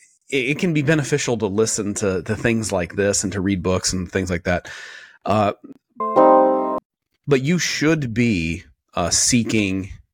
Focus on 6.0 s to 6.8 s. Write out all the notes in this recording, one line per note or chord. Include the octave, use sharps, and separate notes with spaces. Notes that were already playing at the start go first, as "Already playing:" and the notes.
Already playing: A3 C5
G3 C4 D#4